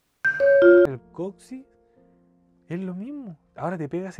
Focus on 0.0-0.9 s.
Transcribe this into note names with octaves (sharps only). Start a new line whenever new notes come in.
G6
C#5
F4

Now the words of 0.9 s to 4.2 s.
el coxis, es lo mismo. Ahora te pegas